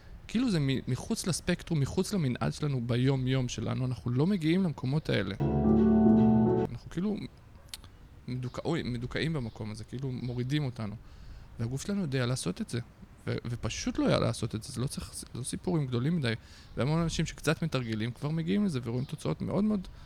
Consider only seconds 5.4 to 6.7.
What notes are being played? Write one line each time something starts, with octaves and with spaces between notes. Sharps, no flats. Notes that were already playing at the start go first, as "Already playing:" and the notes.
Already playing: D2 C#3 E3
A2 F#3 A3 G4
F#4
F#4
E2 B2 A3
F#3 A3